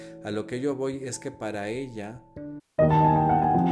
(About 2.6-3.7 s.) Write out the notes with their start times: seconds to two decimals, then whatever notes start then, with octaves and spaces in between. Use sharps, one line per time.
2.78 D#3 D#5
2.82 D#2
2.90 A5
3.04 G#5
3.16 G5
3.29 F#5
3.42 G#5
3.55 C3 F3 G#5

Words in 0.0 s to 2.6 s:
A lo que yo voy es que para ella